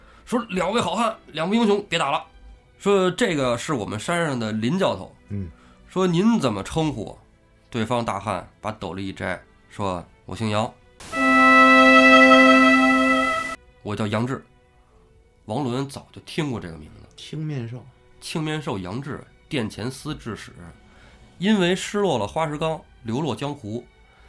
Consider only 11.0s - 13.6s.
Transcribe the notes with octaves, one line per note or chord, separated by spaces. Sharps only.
C4 E5